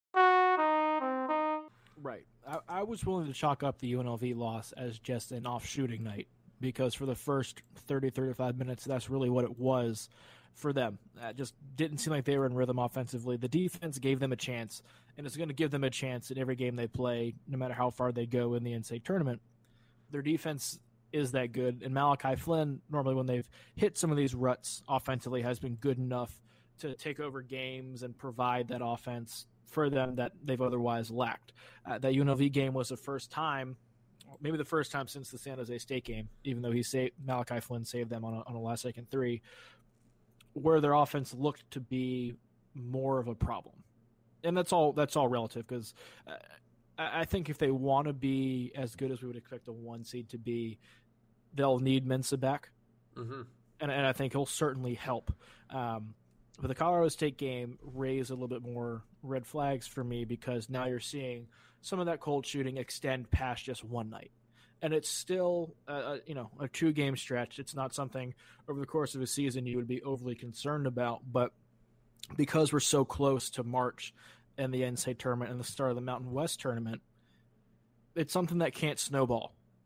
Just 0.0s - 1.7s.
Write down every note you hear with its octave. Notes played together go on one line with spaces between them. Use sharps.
F#4
D#4
C4
D#4